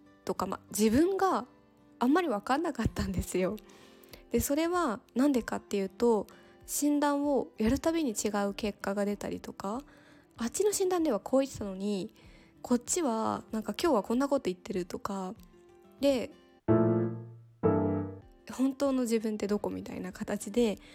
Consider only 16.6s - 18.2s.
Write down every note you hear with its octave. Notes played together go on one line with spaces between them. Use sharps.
A#2 F3 A3 E4
G2 E3 A#3 E4 A4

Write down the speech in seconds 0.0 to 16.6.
とか、まあ、自分があんまり分かんなかったんですよ。でそれは何でかっていうと診断をやるたびに違う結果が出たりとかあっちの診断ではこう言ってたのにこっちはなんか今日はこんなこと言ってるとかで